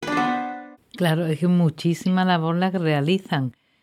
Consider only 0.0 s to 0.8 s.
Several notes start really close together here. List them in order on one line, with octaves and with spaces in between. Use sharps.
B4 D4 C5 B3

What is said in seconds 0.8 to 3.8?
Claro, es que muchísima labor la que realizan.